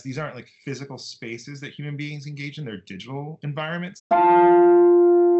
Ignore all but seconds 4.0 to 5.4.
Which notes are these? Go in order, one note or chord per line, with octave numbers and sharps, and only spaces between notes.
F4 F5 A5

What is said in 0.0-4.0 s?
these aren't like physical spaces that human beings engage in, they're digital environments